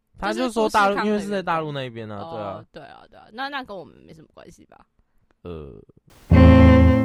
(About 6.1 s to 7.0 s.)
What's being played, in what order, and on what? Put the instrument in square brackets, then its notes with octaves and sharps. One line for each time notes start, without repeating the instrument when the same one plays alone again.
[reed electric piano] E2 [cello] A2 C4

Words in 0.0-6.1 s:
他就说大陆，因为是在大陆那边呢。对啊，对啊，对啊。那那跟我们没什么关系吧？呃